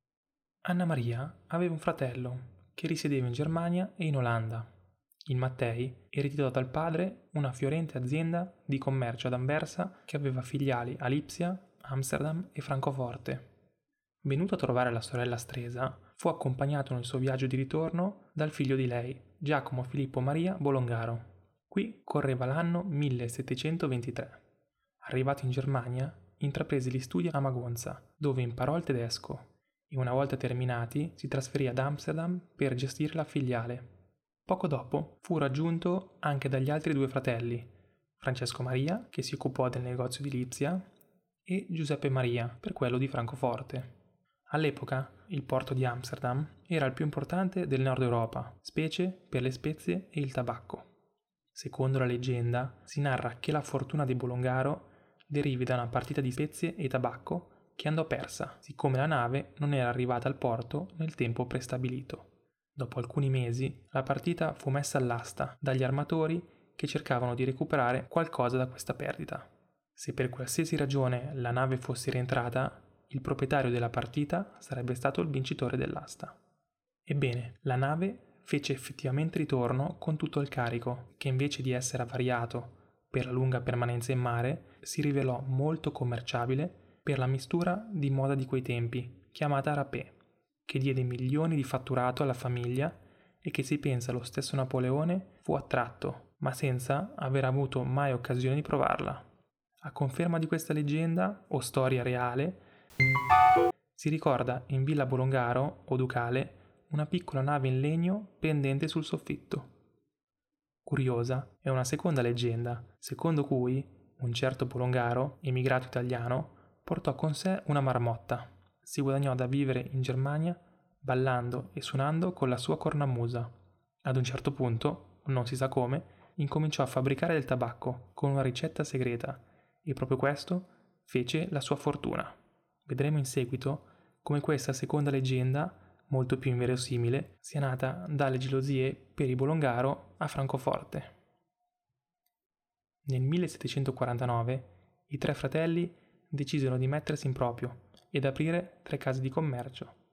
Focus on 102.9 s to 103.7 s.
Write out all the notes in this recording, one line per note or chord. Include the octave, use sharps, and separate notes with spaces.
C3 C7
B5 C#6
F#5 A5 D6 D#6
F4 A4 B4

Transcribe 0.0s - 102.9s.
Anna Maria aveva un fratello che risiedeva in Germania e in Olanda. Il Mattei ereditò dal padre una fiorente azienda di commercio ad Anversa che aveva filiali a Lipsia, Amsterdam e Francoforte. Venuto a trovare la sorella Stresa, fu accompagnato nel suo viaggio di ritorno dal figlio di lei, Giacomo Filippo Maria Bolongaro. Qui correva l'anno 1723. Arrivato in Germania, intraprese gli studi a Magonza, dove imparò il tedesco e una volta terminati si trasferì ad Amsterdam per gestire la filiale. Poco dopo fu raggiunto anche dagli altri due fratelli, Francesco Maria, che si occupò del negozio di Lipsia, e Giuseppe Maria, per quello di Francoforte. All'epoca il porto di Amsterdam era il più importante del nord Europa, specie per le spezie e il tabacco. Secondo la leggenda si narra che la fortuna di Bolongaro derivi da una partita di spezie e tabacco che andò persa, siccome la nave non era arrivata al porto nel tempo prestabilito. Dopo alcuni mesi la partita fu messa all'asta dagli armatori che cercavano di recuperare qualcosa da questa perdita. Se per qualsiasi ragione la nave fosse rientrata, il proprietario della partita sarebbe stato il vincitore dell'asta. Ebbene, la nave fece effettivamente ritorno con tutto il carico, che invece di essere avariato per la lunga permanenza in mare, si rivelò molto commerciabile per la mistura di moda di quei tempi, chiamata rapé, che diede milioni di fatturato alla famiglia e che si pensa lo stesso Napoleone fu attratto, ma senza aver avuto mai occasione di provarla. A conferma di questa leggenda o storia reale,